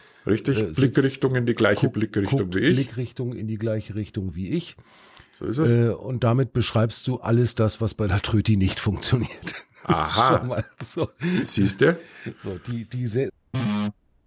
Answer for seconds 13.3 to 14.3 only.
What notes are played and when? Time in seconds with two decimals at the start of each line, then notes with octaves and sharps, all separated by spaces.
13.54 C3
13.60 A#2
13.66 G#2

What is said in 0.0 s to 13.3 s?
Richtig, äh, Blickrichtung in die gleiche guck, Blickrichtung wie ich. Blickrichtung in die gleiche Richtung wie ich. So ist es. Äh, und damit beschreibst du alles das, was bei der Tröti nicht funktioniert. Aha. so. Siehst du? So, die, die,